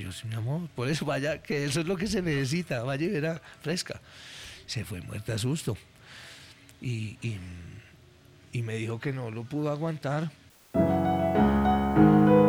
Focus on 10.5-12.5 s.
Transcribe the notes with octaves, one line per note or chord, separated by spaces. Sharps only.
F#2 C#3 E3 E5
F#5
F#5
E5
C#2 C#3 G#3 F#5
F#5
G#2 D#3 G#3
B4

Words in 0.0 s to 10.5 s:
Y yo, sí, mi amor, por eso vaya, que eso es lo que se necesita, vaya y verá, fresca. Se fue muerta de susto. Y, y, y me dijo que no lo pudo aguantar